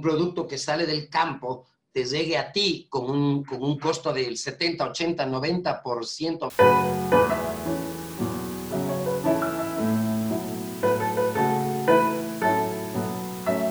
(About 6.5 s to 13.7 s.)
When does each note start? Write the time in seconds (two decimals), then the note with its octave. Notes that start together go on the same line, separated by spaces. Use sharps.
6.59 F#2 C#3 A3 F#4 B4
7.12 E2 E3 A3 B4
7.30 E5
7.65 E3 C#4 A4
8.18 E2 B2 F#3
8.70 C#3 F#3 C#4 E5
8.89 C#5
9.06 B4
9.24 E3 C#4 E4 A4 A5
9.42 E6
9.58 E5
9.77 A2 A3 E4
10.29 B2 F#3 A3 E4
10.83 A2 F#3 A3 B4
11.00 A4
11.17 B4
11.35 C#3 A3 F#4 A4
11.88 E3 A3 E4 B4
12.41 A2 F#3 A3 C#4 E4 A4
12.94 B2 F#3 B3 A4
13.46 F#3 A3 C#4 E5